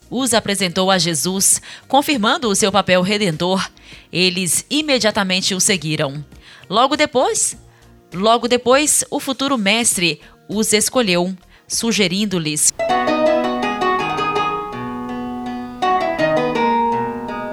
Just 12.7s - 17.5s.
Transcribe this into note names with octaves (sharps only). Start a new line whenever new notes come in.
E5
B3 F#4 F#5
D#4 D#5
B3 E4 E5
F#4 F#5
G#3 G#4 G#5
F#4 F#5
D#3 G#4 G#5
F#5
G#4 G#5
F#3 G#4 G#5
B2
B3
B3
G#3 F#4 F#5
E4 E5
D#3 D#4 D#5
B3 B4
G#3 A#3 A#4
B2
G#3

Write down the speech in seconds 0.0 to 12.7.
os apresentou a Jesus, confirmando o seu papel redentor, eles imediatamente o seguiram. Logo depois, Logo depois, o futuro mestre os escolheu, sugerindo-lhes